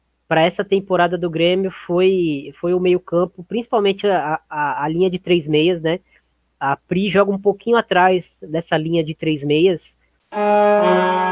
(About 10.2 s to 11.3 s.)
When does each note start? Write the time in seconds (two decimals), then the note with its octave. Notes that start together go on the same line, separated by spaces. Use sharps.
10.34 G#3
10.81 F#3